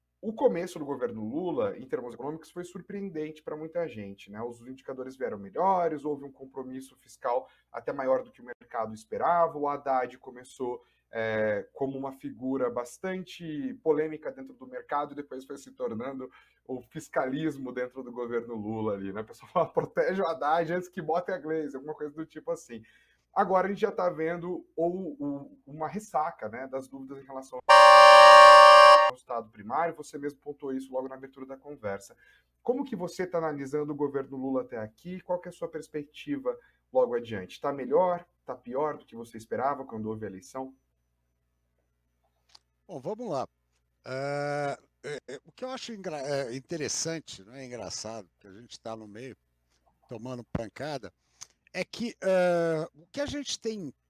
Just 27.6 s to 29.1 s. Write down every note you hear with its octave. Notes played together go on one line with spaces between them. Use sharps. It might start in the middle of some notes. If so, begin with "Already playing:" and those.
C#5 D5 G5 A#5 C6